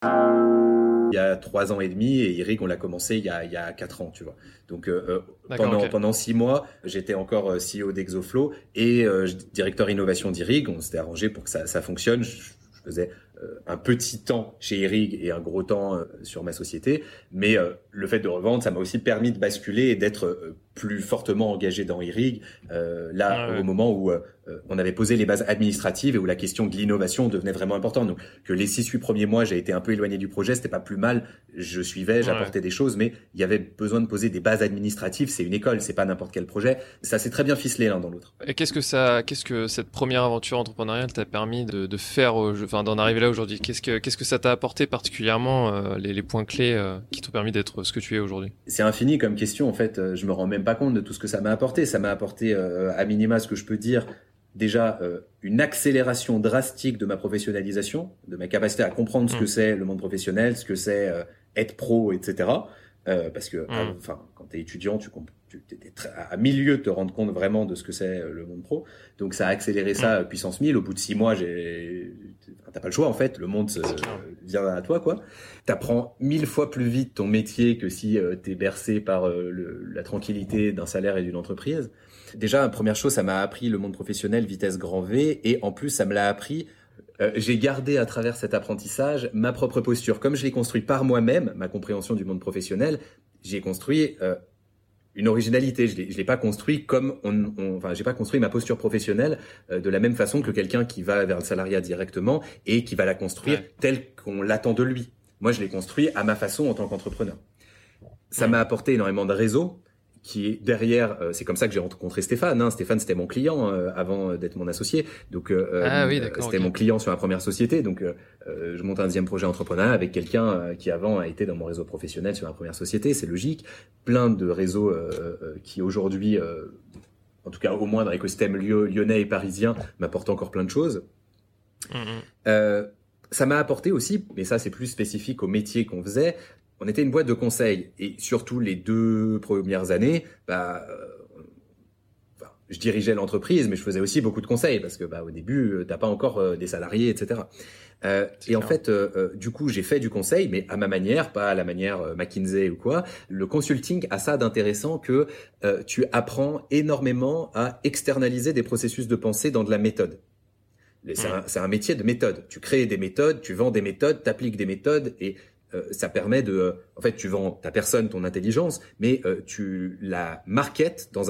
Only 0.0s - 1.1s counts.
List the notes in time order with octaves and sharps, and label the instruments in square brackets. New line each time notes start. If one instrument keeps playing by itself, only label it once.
[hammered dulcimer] A#2 G#3 C4